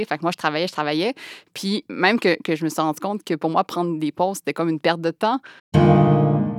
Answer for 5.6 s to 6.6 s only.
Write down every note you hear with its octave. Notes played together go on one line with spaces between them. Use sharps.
G2 A#2 D3 D#3 G#3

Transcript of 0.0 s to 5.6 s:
Fait que moi, je travaillais, je travaillais. Puis même que, que je me suis rendu compte que pour moi, prendre des pauses, c'était comme une perte de temps.